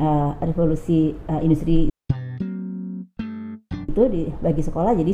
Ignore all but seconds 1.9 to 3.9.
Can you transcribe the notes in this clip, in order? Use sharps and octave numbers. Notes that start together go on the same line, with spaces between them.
G2 B2
F#3 A#3 C4
G2 A3
E1 F#2 D4